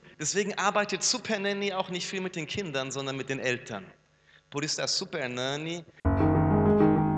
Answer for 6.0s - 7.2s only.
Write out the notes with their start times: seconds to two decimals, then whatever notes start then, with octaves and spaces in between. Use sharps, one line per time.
6.05 F#1
6.20 D#3
6.35 D#3
6.50 G#3
6.65 G#3
6.80 D#3
6.96 D#3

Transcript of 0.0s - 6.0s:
deswegen arbeitet Super Nanny auch nicht viel mit den Kindern, sondern mit den Eltern. Por isso a Super Nanny,